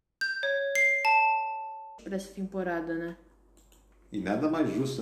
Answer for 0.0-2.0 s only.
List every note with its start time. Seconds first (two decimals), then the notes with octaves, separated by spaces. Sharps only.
0.21 G6
0.43 C#5
0.75 C7
1.05 A5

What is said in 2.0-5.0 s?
pra essa temporada, né? e nada mais justo,